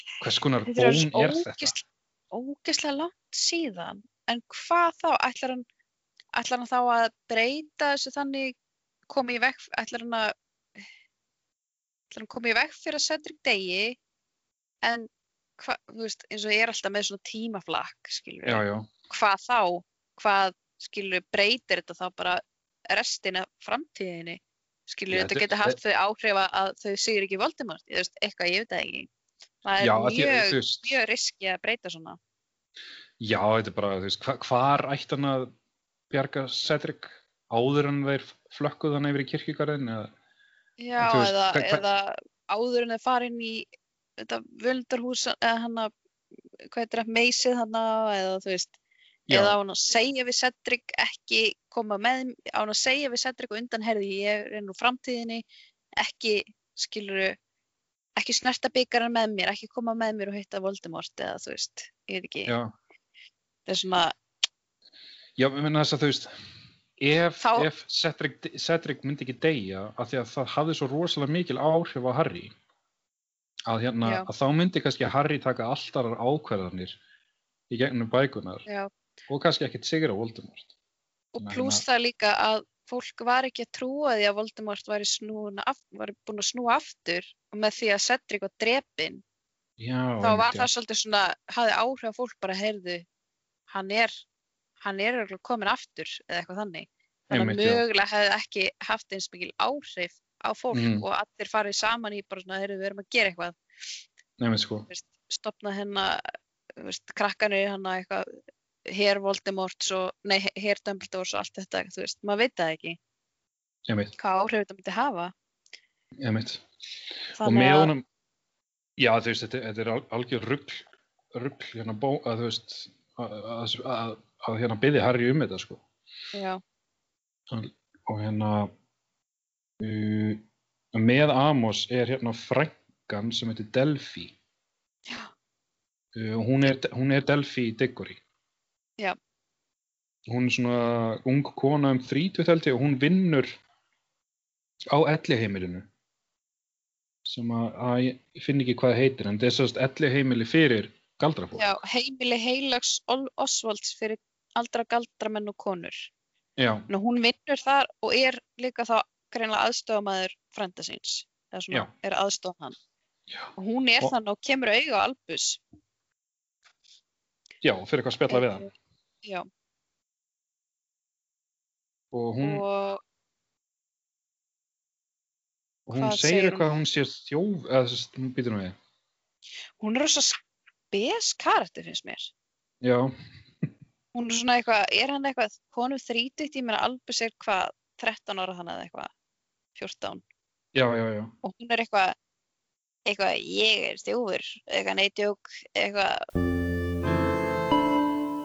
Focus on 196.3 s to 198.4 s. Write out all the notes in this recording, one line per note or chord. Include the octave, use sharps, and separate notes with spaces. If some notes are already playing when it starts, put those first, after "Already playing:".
F2 D5
C#3 E3 A3 C5
D4 B5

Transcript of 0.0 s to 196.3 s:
hvers konar þetta er bón er þetta? ógeðslega langt síðan en hvað þá, ætlar hann ætlar hann þá að breyta þessu þannig koma í vekk ætlar hann að ætlar hann að koma í vekk fyrir að Cedric degi en hvað, þú veist, eins og ég er alltaf með svona tímaflakk, skilur Já, já, hvað þá, hvað skilur breytir þetta þá bara restina framtíðinni? Skilur Já, þetta geta haft þau áhrif að þau sigur ekki Voldemort, ég veist, eitthvað, ég veit það ekki. Það er mjög, veist mjög riski að breyta svona. Já, þetta er bara, þú veist, hva, hvar ætti hann að bjarga Cedric áður en þeir flökkuð hann yfir í kirkjugarðin eða, já, veist, eða, hva- hva- eða áður en þau farin í þetta völdarhús eða hann að, hvað er það, meysið hann eða þú veist já, eða á hann að segja við Cedric ekki koma með, á hann að segja við Cedric og undan herði ég er nú framtíðinni ekki, skiluru ekki snerta byggaran með mér ekki koma með mér og hitta Voldemort eða þú veist, ég veit ekki. Já, það er svona, já, ég menna þess að þú veist ef, Þá- ef Cedric, Cedric myndi ekki deyja af því að það hafði svo rosalega mikil áhrif á Harry að hérna, að þá myndi kannski Harry taka alltaf ákverðanir í gegnum bækunar já. og kannski ekkert sigra Voldemort. Og pluss na- það líka að fólk var ekki að trúa því að Voldemort var, var búin að snúa aftur og með því að Cedric var drepin Já, þá var það svolítið svona, hafði áhrif að fólk bara heyrðu, hann er hann er örugglega komin aftur eða eitthvað þannig, þannig að mögulega hefði ekki haft eins mikil áhrif á fólk Mhm. og allir farið saman í bara svona, heyrðu, við erum að gera eitthvað Nei, sko. þú veist, stopna hennar krakkanir hann eitthvað hér Voldemort og, nei, hér Dumbledore og allt þetta, þú veist, maður veit það ekki Einmitt, hvað áhrif þetta myndi hafa einmitt. og með honum, Já, þú veist, þetta, þetta er al- algjör rugl, rugl hérna bó, að þú veist, að, að, að, að hérna byggði Harry um þetta, sko. Já, Og hérna, uh, með Amos er hérna frænkan sem heitir Delphi. Já. Uh, hún er, hún er Delphi í Diggory. Já. Hún er svona ung kona um 30 held ég og hún vinnur á elliheimilinu sem að, að ég finn ekki hvað heitir en það sérst elliheimili fyrir galdrafólk. já, heimili heilags Osvalds fyrir aldra galdramenn og konur. Já, Nú, hún vinnur þar og er líka þá greinlega aðstofamæður frænda síns. Eða svona, Já. er aðstof hann. Og hún er Og- þannig og kemur auga á Albus. já, fyrir eitthvað að spjalla við hann. Já, Og hún, og og hún segir eitthvað að hún sé þess, hún býtur nú við. hún er rosa spes karakter finnst mér. Já, Hún er svona eitthvað, er hann eitthvað, honum þrítugt, ég meina Albus er hvað, 13 ára hann eða eitthvað, 14. já, já, já. og hún er eitthvað eitthvað, ég er þjófur eitthvað neitjók, eitthvað